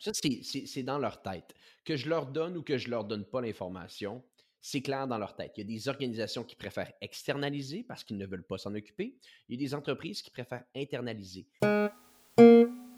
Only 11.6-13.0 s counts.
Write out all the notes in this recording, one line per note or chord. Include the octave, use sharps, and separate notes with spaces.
G#3
A#3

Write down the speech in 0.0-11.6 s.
Ça, c'est dans leur tête. Que je leur donne ou que je leur donne pas l'information, c'est clair dans leur tête. Il y a des organisations qui préfèrent externaliser parce qu'ils ne veulent pas s'en occuper. Il y a des entreprises qui préfèrent internaliser.